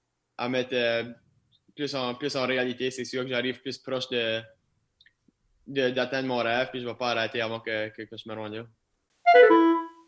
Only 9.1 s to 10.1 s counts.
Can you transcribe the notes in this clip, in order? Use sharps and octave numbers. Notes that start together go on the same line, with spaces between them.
F5
B4
A4
E4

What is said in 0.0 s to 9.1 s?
à mettre plus, en, plus en réalité. C'est sûr que j'arrive plus proche de d'atteindre mon rêve. Puis je ne vais pas arrêter avant que, que, que je me rende là.